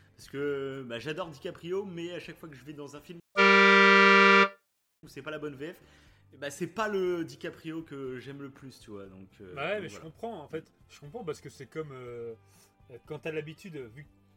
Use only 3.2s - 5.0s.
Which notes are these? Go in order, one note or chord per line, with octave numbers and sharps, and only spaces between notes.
G3 G4 A#4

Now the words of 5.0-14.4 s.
où c'est pas la bonne VF, bah, c'est pas le DiCaprio que j'aime le plus, tu vois. Donc, euh, Bah ouais, donc mais je comprends en fait. Je comprends parce que c'est comme euh, quand t'as l'habitude, vu